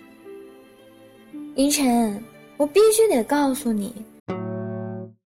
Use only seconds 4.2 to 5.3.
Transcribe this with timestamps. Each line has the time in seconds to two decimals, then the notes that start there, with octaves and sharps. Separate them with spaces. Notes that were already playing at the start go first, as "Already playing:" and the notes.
4.30 A2 F#3 A3